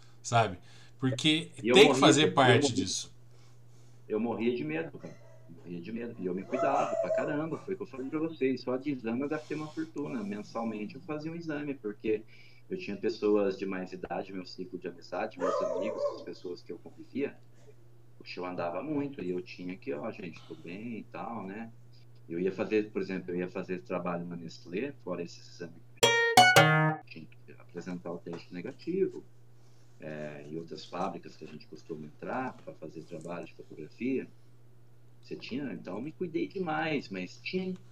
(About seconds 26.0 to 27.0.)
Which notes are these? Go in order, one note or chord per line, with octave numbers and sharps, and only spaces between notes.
A#4
F#5
D#3